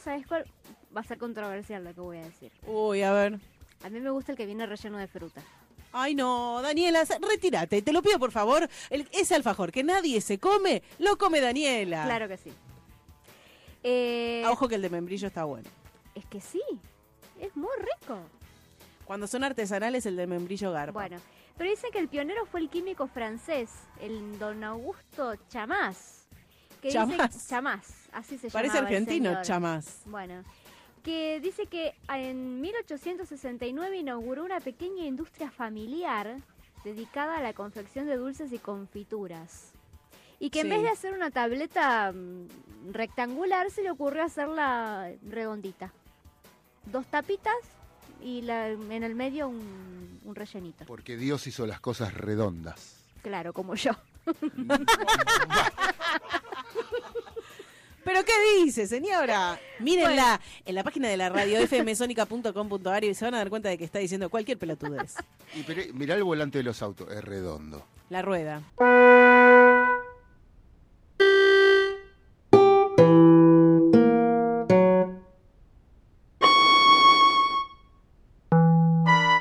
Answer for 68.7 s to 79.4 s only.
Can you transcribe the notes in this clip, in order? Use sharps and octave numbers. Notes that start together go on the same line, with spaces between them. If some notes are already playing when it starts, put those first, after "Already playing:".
B3 B4
G4
G4
E3
A#3
F#3
C#6
E3
D4 A#4 B5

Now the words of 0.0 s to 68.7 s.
¿sabes cuál? Va a ser controversial lo que voy a decir. Uy, a ver. A mí me gusta el que viene relleno de fruta. Ay, no, Daniela, retírate, te lo pido por favor. El- ese alfajor que nadie se come, lo come Daniela. Claro que sí. Eh, Ah, Ojo que el de membrillo está bueno. Es que sí. Es muy rico. Cuando son artesanales, el de membrillo garpa. Bueno, pero dicen que el pionero fue el químico francés, el don Augusto Chamás. Que dice- Chamás. Chamás, así se Parece llamaba el argentino, chamás. Bueno, que dice que en 1869 inauguró una pequeña industria familiar dedicada a la confección de dulces y confituras. Y que en Sí. vez de hacer una tableta mm, rectangular, se le ocurrió hacerla redondita. Dos tapitas y la- en el medio un, un rellenito. Porque Dios hizo las cosas redondas. Claro, como yo. ¿Pero qué dice, señora? Mírenla en la página de la radio fmsonica.com.ar y se van a dar cuenta de que está diciendo cualquier pelotudez. Y pero, mirá el volante de los autos, es redondo. La rueda.